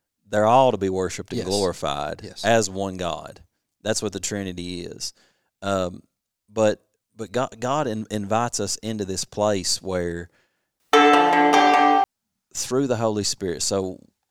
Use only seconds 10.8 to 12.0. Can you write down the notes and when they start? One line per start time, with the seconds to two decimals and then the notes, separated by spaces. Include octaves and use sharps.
10.93 D3 A4
11.13 F3
11.33 D3
11.53 D3 G4
11.74 D3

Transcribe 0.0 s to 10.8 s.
they're all to be worshipped and Yes. glorified Yes. as one God. That's what the Trinity is. Um, but but God, God in, invites us into this place where